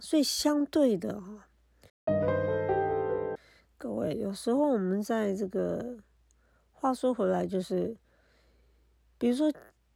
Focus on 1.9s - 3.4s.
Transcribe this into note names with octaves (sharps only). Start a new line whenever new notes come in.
G2 D#3 D#5
B4
C5
A4
G4
A4
B4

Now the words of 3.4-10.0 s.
各位，有时候我们在这个话说回来，就是比如说。